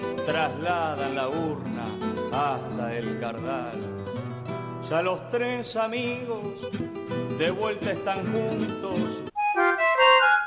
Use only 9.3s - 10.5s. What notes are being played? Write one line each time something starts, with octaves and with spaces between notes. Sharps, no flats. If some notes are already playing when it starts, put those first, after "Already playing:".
G#5
F4 G4
E5 C6
C5 A#5 C6 C#6
G#5 F6 F#6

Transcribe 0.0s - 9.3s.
trasladan la urna hasta el cardal. Ya los tres amigos de vuelta están juntos,